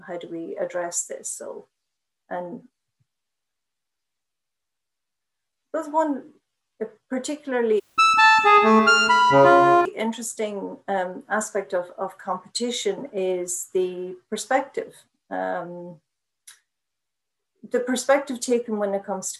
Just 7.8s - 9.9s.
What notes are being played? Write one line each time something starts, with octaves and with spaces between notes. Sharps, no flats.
E6
A5
G#4
A3
F6
B5
C#3
F4